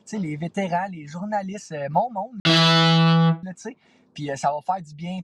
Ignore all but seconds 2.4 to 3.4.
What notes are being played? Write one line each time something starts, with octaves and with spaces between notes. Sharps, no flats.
E3 E4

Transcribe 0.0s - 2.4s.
les vétérans, les journalistes, mon monde.